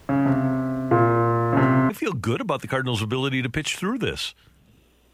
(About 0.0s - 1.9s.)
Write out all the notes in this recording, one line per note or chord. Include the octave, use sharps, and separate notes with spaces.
C#3
C3
A#2
C#3
C3